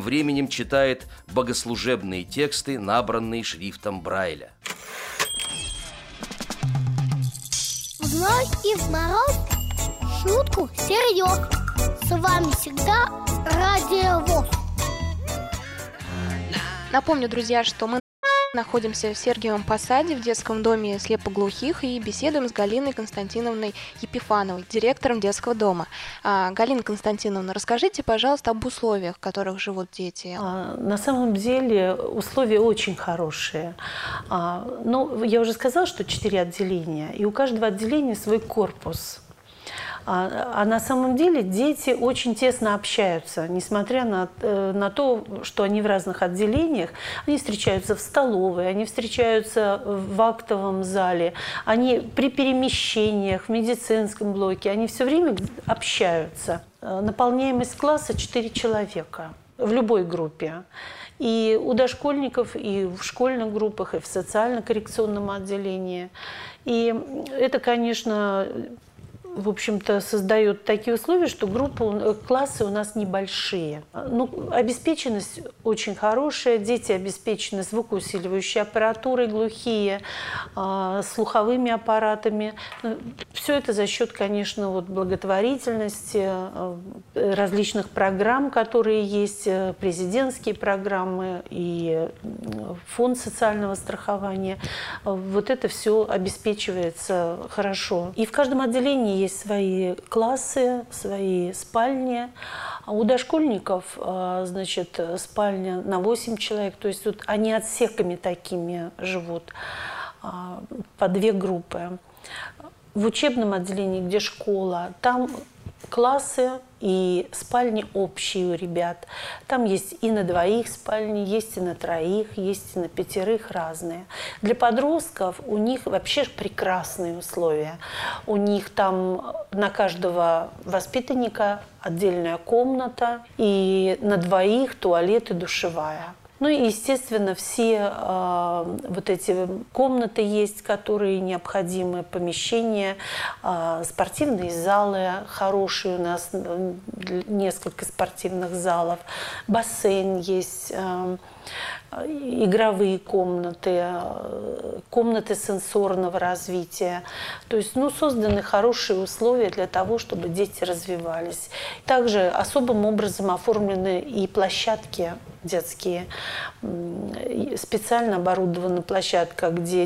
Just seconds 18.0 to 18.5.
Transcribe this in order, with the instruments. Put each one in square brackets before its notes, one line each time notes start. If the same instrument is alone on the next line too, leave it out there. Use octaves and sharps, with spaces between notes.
[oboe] C#5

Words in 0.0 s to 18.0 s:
временем читает богослужебные тексты, набранные шрифтом Брайля. Зной и в мороз шутку серьез. С вами всегда Радио ВОЗ. Напомню, друзья, что мы